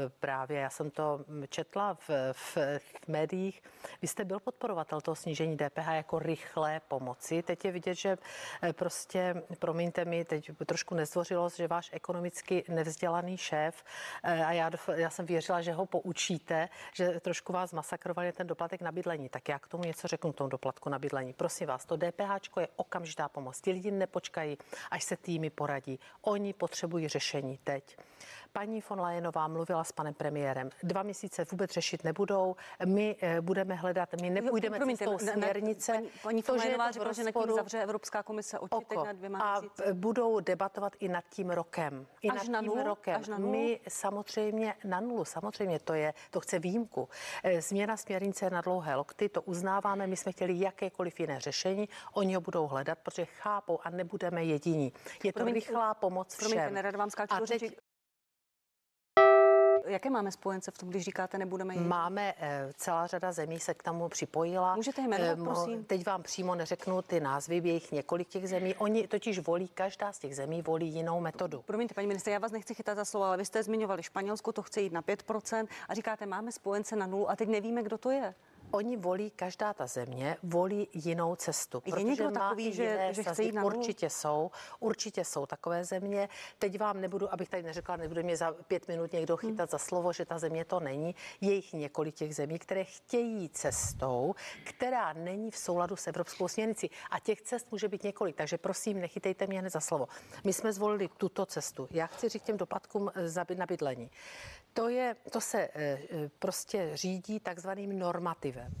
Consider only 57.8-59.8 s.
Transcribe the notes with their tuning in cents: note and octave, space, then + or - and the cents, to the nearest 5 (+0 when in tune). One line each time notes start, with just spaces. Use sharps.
G4 +0 E5 -15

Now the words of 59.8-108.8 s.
Jaké máme spojence v tom, když říkáte, nebudeme jít? Máme eh, celá řada zemí se k tomu připojila. Můžete jmenovat, mo- prosím? Teď vám přímo neřeknu ty názvy, je jich několik těch zemí. Oni totiž volí, každá z těch zemí volí jinou metodu. Promiňte, paní ministře, já vás nechci chytat za slovo, ale vy jste zmiňovali Španělsko, to chce jít na 5% a říkáte, máme spojence na nulu a teď nevíme, kdo to je. Oni volí, každá ta země volí jinou cestu. Je protože někdo takový, že- že chce jít na? Určitě jsou, určitě jsou takové země. Teď vám nebudu, abych tady neřekla, nebude mě za pět minut někdo chytat Hmm. za slovo, že ta země to není. Je jich několik těch zemí, které chtějí cestou, která není v souladu s evropskou směrnicí. A těch cest může být několik, takže prosím, nechytejte mě hned za slovo. My jsme zvolili tuto cestu. Já chci říct těm doplatkům eh, na bydlení. To, je, to se eh, eh, prostě řídí takzvaným normativem.